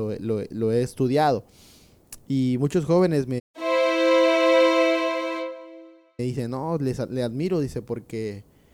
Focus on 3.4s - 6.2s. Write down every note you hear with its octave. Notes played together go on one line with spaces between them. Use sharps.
E4 C5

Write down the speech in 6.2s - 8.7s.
dicen, no, les, le admiro, dice, porque